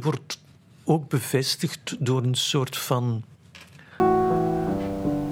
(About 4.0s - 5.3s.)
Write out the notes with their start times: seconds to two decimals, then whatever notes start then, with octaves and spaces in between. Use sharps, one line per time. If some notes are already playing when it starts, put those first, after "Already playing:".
Already playing: A2 E3 F#4
4.30 E3
4.67 G2
5.05 D3